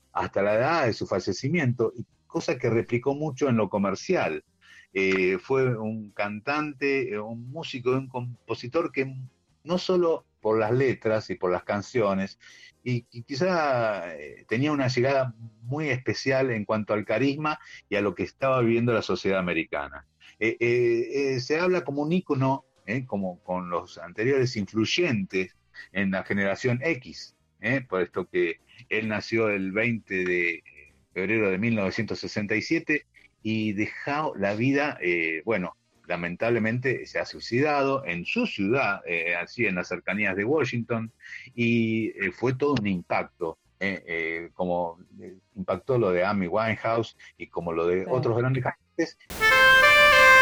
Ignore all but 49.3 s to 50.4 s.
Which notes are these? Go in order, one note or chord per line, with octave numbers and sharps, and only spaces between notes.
A4
C5
D5
C5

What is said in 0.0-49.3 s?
hasta la edad de su fallecimiento, y cosa que replicó mucho en lo comercial. Eh, fue un cantante, un músico, un compositor que no solo por las letras y por las canciones, y, quizá eh, tenía una llegada muy especial en cuanto al carisma y a lo que estaba viviendo la sociedad americana. Eh, eh, se habla como un ícono, como con los anteriores influyentes en la generación X, por esto que él nació el 20 de febrero de 1967 y dejó la vida, bueno, lamentablemente se ha suicidado en su ciudad, eh, así en las cercanías de Washington, y eh, fue todo un impacto, eh, como impactó lo de Amy Winehouse y como lo de otros grandes cantantes.